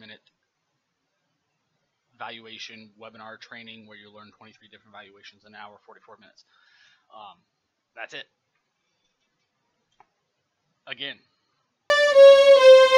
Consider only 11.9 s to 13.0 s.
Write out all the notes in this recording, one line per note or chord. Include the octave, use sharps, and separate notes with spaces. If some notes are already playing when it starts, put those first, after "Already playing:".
Already playing: D5
C#5
C5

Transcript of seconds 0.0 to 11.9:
minute valuation webinar training where you learn 23 different valuations in an hour, 44 minutes. Um, that's it. Again,